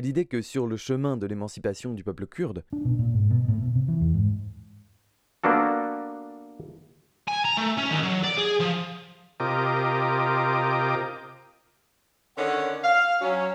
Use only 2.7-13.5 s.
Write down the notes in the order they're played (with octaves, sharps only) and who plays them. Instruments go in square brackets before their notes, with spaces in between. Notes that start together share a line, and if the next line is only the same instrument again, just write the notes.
[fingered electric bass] D4
B2
A#2
G#2
B2
A2
B2
C3
E3
E2
G#2
[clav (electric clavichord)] A#3 B3 D4 F#4 A4
[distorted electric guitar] G#5
A#5
A3
C#4
D#2
F#3
D5
G#4
F3
[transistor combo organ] C3 F4 G4 A#4 D#5 D6
[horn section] D3 D#3 C#4 C#5 D5 F#5
F5
F#3 C#4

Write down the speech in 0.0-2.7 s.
l'idée que sur le chemin de l'émancipation du peuple kurde